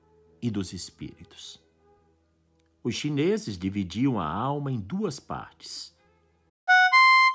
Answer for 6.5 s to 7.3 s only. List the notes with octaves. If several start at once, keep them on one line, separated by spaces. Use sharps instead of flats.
F#5
C6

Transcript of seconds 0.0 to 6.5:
e dos espíritos. Os chineses dividiam a alma em duas partes: